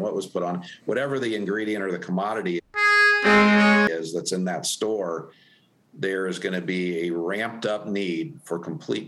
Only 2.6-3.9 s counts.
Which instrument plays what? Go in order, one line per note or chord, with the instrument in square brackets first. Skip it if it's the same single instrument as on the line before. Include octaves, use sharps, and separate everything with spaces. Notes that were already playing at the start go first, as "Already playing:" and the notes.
[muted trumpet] G#4
[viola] G#3 [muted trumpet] C4
[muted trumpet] C#5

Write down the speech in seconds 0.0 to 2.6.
what was put on, whatever the ingredient or the commodity